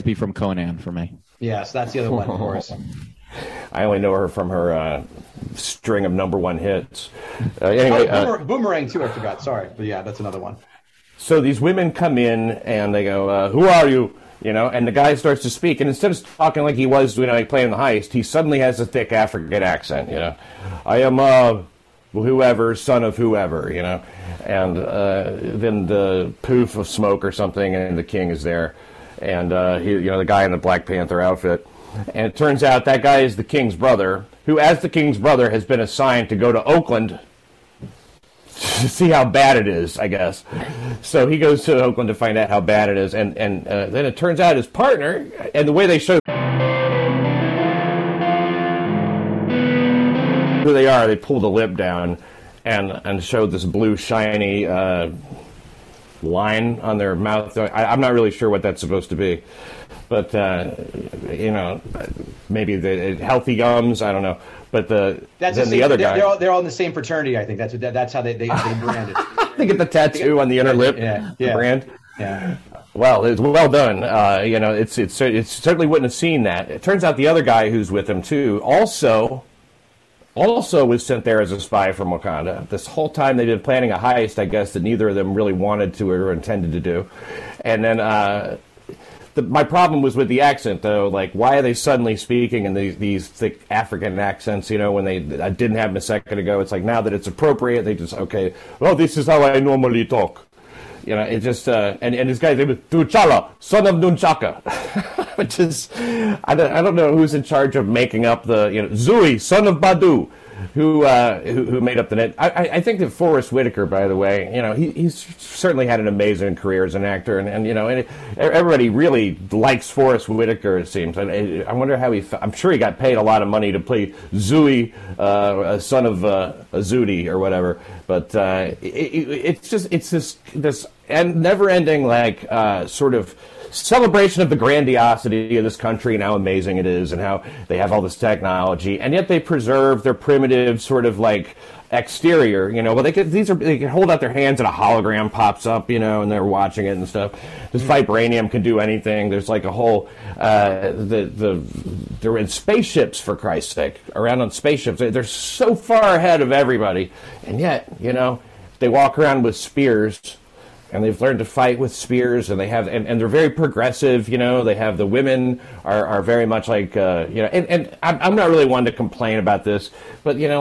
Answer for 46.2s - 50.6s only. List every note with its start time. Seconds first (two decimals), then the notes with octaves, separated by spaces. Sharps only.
46.28 E2 C3 E3 D5
46.60 C5
46.92 B4
47.08 C4
47.25 D4
47.41 E4
47.56 F2 E3 F4
48.21 F4
48.86 G#2 E3
49.50 B3
50.14 F2 D3 C4
50.47 C4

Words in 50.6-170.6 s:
who they are, they pull the lip down and and show this blue shiny uh, line on their mouth. I, am not really sure what that's supposed to be, but uh, you know, maybe the healthy gums. I don't know. But the that's then the, the other guy, they're all, they're all in the same fraternity. I think that's what, that's how they they, they brand it. they get the tattoo on the inner lip. Yeah, yeah. brand. Yeah. Well, it's well done. Uh, you know, it's it's it certainly wouldn't have seen that. It turns out the other guy who's with him too also also was sent there as a spy from Wakanda. This whole time they've been planning a heist, I guess, that neither of them really wanted to or intended to do. And then uh, the, my problem was with the accent, though. Like, why are they suddenly speaking in these, these thick African accents? You know, when they I didn't have them a second ago. It's like now that it's appropriate, they just okay. Well, this is how I normally talk. You know, it just uh, and and this guy's name is T'Challa, son of Nunchaka, which is I don't, I don't know who's in charge of making up the you know Zui, son of Badu. Who, uh, who who made up the net. I, I- think that Forest Whitaker, by the way, you know, he, he's certainly had an amazing career as an actor, and, and you know, and it, everybody really likes Forest Whitaker. It seems, I, I wonder how he. I'm sure he got paid a lot of money to play Zooey, uh, a son of uh, a Zudi or whatever. But uh, it, it, it's just it's this this and never-ending like uh, sort of celebration of the grandiosity of this country and how amazing it is and how they have all this technology and yet they preserve their primitive sort of like exterior you know? Well they could these are they can hold out their hands and a hologram pops up you know and they're watching it and stuff. This vibranium can do anything. There's like a whole uh the the they're in spaceships for christ's sake around on spaceships. They- they're so far ahead of everybody and yet you know they walk around with spears and they've learned to fight with spears and they have and, and they're very progressive you know? They have the women are, are very much like uh, you know and, and I'm, I'm not really one to complain about this but you know